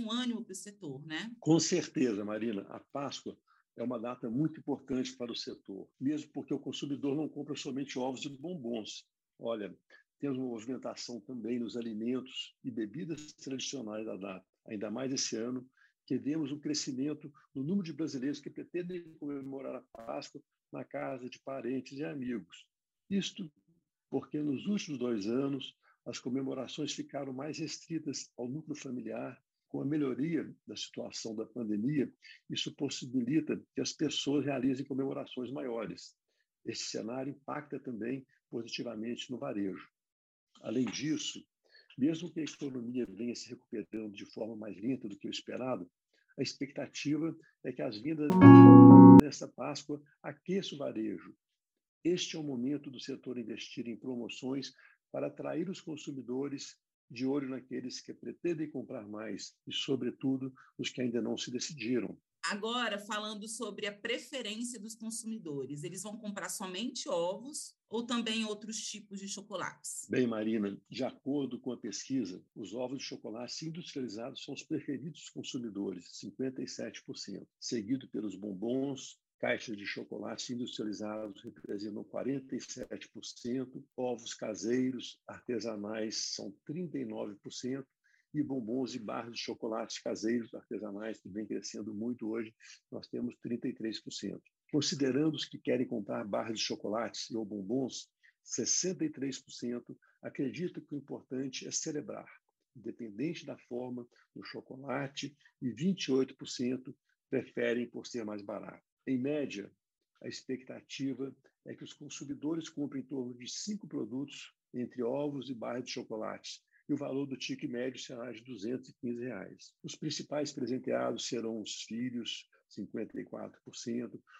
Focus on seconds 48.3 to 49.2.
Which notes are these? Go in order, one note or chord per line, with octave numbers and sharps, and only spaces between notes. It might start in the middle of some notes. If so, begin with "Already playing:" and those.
Already playing: F#3 A#3
A#2 C#4
B3
F#3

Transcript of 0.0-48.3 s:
um ânimo para o setor, né? Com certeza, Marina. A Páscoa é uma data muito importante para o setor, mesmo porque o consumidor não compra somente ovos e bombons. Olha, temos uma movimentação também nos alimentos e bebidas tradicionais da data. Ainda mais esse ano, que vemos um crescimento no número de brasileiros que pretendem comemorar a Páscoa na casa de parentes e amigos. Isto porque nos últimos dois anos as comemorações ficaram mais restritas ao núcleo familiar. Com a melhoria da situação da pandemia, isso possibilita que as pessoas realizem comemorações maiores. Esse cenário impacta também positivamente no varejo. Além disso, mesmo que a economia venha se recuperando de forma mais lenta do que o esperado, a expectativa é que as vendas